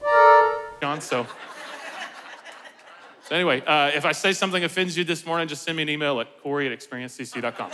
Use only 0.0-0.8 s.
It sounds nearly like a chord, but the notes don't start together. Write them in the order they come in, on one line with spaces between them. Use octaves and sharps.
D5 A#5 A#4 A4